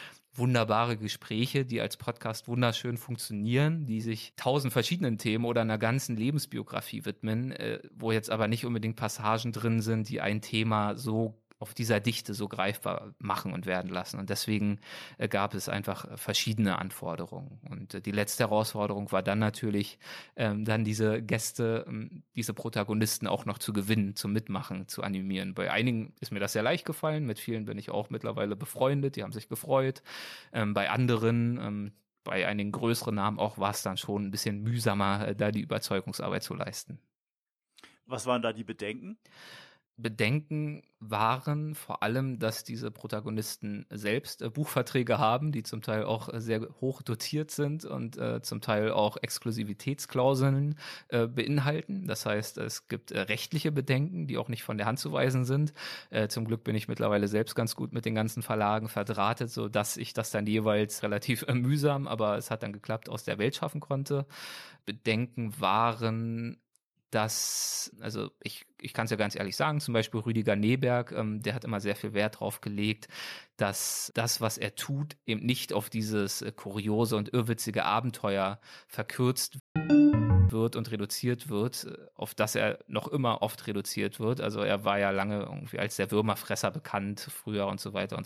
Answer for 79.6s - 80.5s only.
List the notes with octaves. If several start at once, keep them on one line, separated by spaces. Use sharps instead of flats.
D#3
D4
A2
F#2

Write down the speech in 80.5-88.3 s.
wird und reduziert wird, äh, auf das er noch immer oft reduziert wird. Also er war ja lange irgendwie als der Würmerfresser bekannt, früher und so weiter und